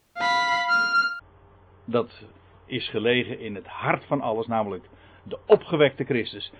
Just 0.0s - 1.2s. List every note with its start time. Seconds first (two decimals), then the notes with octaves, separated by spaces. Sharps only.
0.18 F5 B5
0.70 F6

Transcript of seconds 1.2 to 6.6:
dat is gelegen in het hart van alles, namelijk de opgewekte Christus.